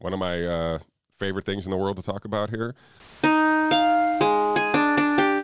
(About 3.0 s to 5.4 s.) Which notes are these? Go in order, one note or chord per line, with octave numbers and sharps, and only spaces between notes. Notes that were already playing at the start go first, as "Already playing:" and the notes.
D#4
F5
G#3
G#4
D4
D4
G4